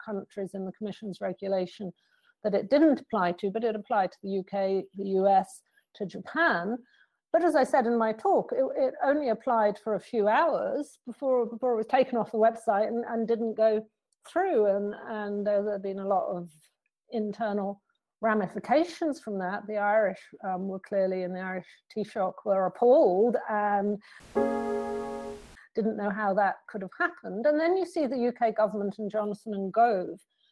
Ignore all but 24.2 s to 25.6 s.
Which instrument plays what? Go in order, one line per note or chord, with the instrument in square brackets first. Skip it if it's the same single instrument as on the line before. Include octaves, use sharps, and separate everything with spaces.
[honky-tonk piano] A#3 C#4 G#4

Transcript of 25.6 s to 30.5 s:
didn't know how that could have happened. And then you see the UK government and Johnson and Gove